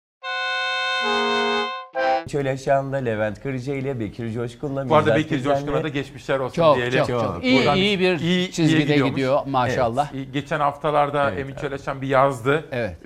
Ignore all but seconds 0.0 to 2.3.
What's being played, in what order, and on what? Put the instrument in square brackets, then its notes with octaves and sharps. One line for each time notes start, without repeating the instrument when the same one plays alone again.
[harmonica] C5 F#5
[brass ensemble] A#3 G#4
[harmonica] E3 [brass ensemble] C5 E5 G5